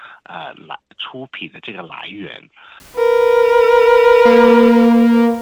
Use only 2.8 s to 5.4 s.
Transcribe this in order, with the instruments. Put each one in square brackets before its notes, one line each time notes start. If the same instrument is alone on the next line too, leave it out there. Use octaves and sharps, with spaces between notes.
[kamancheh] A#4 B4
[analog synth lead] A#3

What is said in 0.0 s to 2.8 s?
呃来出品的这个来源，